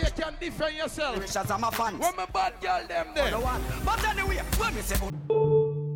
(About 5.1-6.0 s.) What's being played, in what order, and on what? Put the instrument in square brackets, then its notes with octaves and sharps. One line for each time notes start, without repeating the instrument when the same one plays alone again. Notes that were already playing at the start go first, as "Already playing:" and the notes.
Already playing: [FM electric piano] D3
A4
D3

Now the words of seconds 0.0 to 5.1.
you can defend yourself. Wish as I'm a fan. When my bad girl them there. No one. But anyway, when me say who